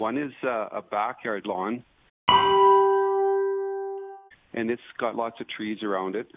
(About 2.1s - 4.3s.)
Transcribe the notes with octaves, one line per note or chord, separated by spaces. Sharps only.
G4 B5